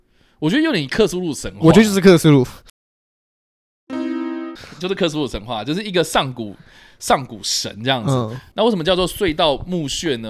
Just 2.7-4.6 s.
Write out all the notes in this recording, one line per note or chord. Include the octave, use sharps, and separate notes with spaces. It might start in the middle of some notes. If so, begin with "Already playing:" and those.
C4 D#4 E4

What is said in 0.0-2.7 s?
我觉得有点克苏鲁神话，我觉得就是克苏鲁。